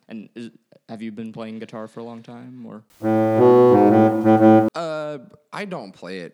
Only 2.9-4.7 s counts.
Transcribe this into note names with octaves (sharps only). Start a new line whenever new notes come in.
A2
B2
G#2
A2
A2
A2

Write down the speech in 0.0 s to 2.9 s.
And is, have you been playing guitar for a long time or?